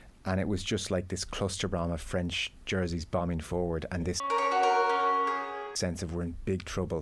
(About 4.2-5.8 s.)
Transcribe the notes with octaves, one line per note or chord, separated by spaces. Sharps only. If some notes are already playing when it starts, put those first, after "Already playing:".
Already playing: C#4
A#4
C#5
F#4
A#4
C#4
G#4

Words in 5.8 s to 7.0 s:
sense of we're in big trouble.